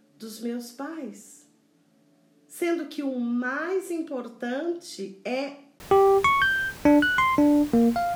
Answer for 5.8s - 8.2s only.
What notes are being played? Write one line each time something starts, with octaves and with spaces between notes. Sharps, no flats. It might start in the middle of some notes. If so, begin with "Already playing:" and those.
G4
C#6
G6
D4
F#6
C6
D4
A#3
F5